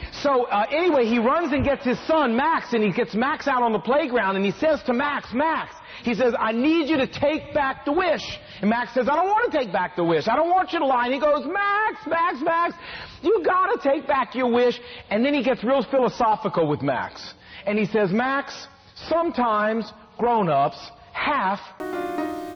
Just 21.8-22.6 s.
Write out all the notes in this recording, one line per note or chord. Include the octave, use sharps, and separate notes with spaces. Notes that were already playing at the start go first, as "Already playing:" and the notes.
Already playing: D#4 F4 F#4
D4 F4
D#4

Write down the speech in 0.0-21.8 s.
So uh, anyway, he runs and gets his son Max, and he gets Max out on the playground, and he says to Max, Max, he says, I need you to take back the wish. And Max says, I don't want to take back the wish. I don't want you to lie. And he goes, Max, Max, Max, you got to take back your wish. And then he gets real philosophical with Max, and he says, Max, Sometimes grown-ups have